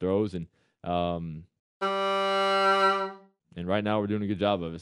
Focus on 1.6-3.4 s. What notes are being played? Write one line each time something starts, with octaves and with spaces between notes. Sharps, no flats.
G3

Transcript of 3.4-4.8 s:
and right now we're doing a good job of it.